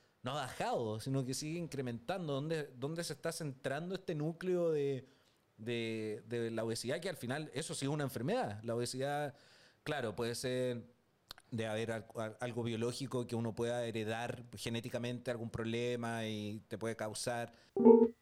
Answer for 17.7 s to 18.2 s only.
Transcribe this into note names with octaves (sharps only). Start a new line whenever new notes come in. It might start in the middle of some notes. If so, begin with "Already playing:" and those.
A#3 B3 G4 A4 A#4